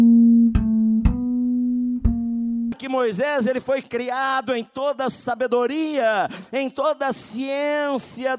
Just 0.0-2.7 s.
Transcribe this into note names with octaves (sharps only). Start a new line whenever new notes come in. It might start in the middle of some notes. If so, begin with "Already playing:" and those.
Already playing: A#3
A3
B3
A#3